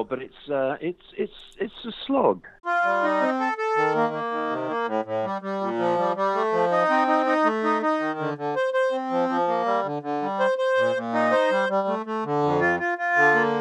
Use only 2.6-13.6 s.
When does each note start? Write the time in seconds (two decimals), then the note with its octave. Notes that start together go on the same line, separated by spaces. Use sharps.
2.66 F4
2.84 G3
3.03 D#4
3.21 C4
3.40 A4
3.58 A4
3.76 D#3
3.95 A#3
4.13 A#3
4.31 D#3
4.50 C3
4.69 A#3
4.87 A2
5.05 A2
5.24 G3
5.42 G3
5.61 A#2
5.79 F3
5.98 G3
6.16 G3
6.34 A3
6.53 F3
6.71 D#4
6.90 C4
7.08 D#4
7.26 D#4
7.45 A3
7.64 D#4
7.82 D#4
8.00 D#3
8.19 D3
8.38 D3
8.56 C5
8.74 C5
8.92 C4
9.10 F3
9.29 F3
9.48 A#3
9.66 G3
9.84 D3
10.03 D3
10.22 G3
10.40 C5
10.58 C5
10.77 A#2
10.96 A#2
11.14 D#4
11.32 C5
11.51 G3
11.69 G3
11.88 A3
12.06 A3
12.25 D3
12.43 F2
12.61 F4
12.80 F4
12.98 F4
13.16 D3
13.34 A#3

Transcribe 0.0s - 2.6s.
but it's uh, it's it's it's a slog.